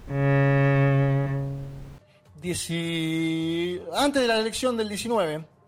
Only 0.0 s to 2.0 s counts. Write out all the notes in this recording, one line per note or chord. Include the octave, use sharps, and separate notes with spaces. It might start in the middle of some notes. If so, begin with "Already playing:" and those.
C#3